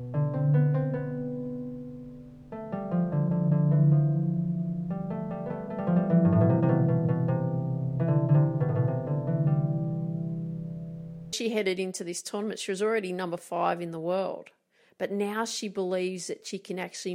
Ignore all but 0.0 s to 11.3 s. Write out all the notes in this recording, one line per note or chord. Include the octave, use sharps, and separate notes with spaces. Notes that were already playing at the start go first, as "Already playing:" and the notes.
Already playing: B2
D3
C4
B3
C4
B3
A3
G3
F3
D3
D3
D3
E3
F3
G3
A3
G3
A3 B3
A3
G3
F3
G3
E3
G2
A2
B2
C3
C3
B2
B2
B2
C3
E3
D3
D3
C3
B2
A2
B2
C3
D3
E3
G3